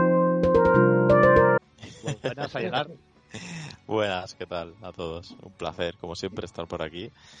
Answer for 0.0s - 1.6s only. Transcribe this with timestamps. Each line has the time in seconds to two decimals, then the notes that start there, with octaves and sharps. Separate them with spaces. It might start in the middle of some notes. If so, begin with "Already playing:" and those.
Already playing: F3 C4 D#4 C5
0.43 C5
0.55 A#4
0.65 C5
0.74 C3 G3 D4 F4
1.10 D5
1.23 C5
1.36 A#4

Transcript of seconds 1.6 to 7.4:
Buenas, Ayelar. Buenas, ¿qué tal a todos? Un placer, como siempre, estar por aquí.